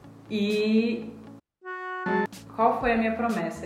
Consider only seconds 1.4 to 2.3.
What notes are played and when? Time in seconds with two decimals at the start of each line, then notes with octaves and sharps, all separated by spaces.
1.64 F#4
2.06 F#3 G#3 A5